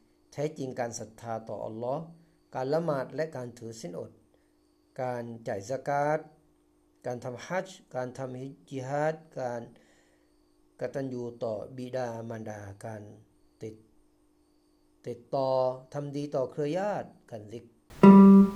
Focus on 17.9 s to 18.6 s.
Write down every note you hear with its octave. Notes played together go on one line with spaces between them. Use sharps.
G3